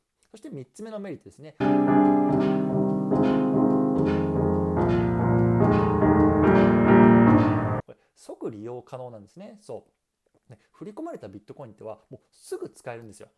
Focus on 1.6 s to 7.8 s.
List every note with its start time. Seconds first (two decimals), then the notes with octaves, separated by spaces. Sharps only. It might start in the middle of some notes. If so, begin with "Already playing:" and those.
Already playing: C3 G3 D4 G#4
1.87 C3 G3 D4 G#4
2.29 C3 D#3 G3
2.69 C3 D#3 G3
3.11 C3 D#3 G#3 C4 F4
3.53 C3 D#3 G#3 C4 F4
3.95 F2 D#3 G#3
4.35 F2 D#3 G#3
4.76 C2 A#2 F3
5.19 C2 A#2 F3
5.60 F1 D#2 D#3 G#3 D#4
6.01 F1 D#2 D#3 G#3 D#4
6.43 A#1 A#2 G3
6.85 A#1 A#2 G3
7.26 G#1 G2 D#3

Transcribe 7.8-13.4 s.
これ即利用可能なんですね。そう。ね、振り込まれたビットコインってはもうすぐ使えるんですよ。